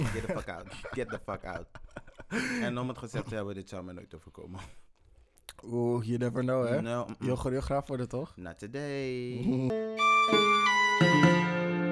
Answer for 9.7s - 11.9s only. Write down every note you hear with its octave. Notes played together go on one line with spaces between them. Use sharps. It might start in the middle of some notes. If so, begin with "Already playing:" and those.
Already playing: A3
D6
A3
G#3 D6
B5
F3 B5
D3
F3